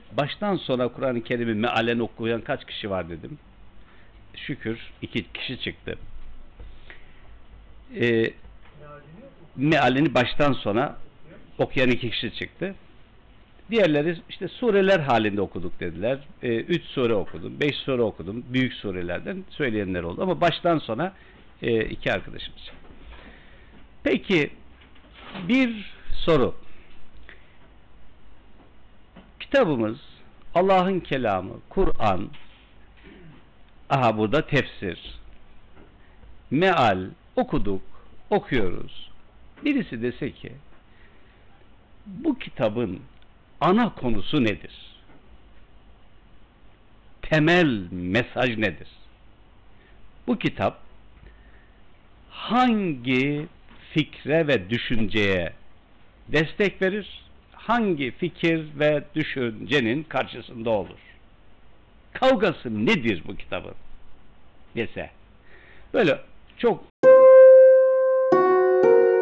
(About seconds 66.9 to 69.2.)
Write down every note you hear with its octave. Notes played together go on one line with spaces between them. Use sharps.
C5
F#4
A#4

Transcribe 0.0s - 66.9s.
baştan sona Kur'an-ı Kerim'i mealen okuyan kaç kişi var dedim. Şükür iki kişi çıktı. Ee, mealini baştan sona okuyan iki kişi çıktı. Diğerleri işte sureler halinde okuduk dediler. E, üç sure okudum, beş sure okudum. Büyük surelerden söyleyenler oldu. Ama baştan sona e, iki arkadaşımız. Peki bir soru. Kitabımız Allah'ın kelamı, Kur'an, aha burada tefsir, meal okuduk, okuyoruz. Birisi dese ki bu kitabın ana konusu nedir? Temel mesaj nedir? Bu kitap hangi fikre ve düşünceye destek verir? Hangi fikir ve düşüncenin karşısında olur? Kavgası nedir bu kitabın? Dese. Böyle çok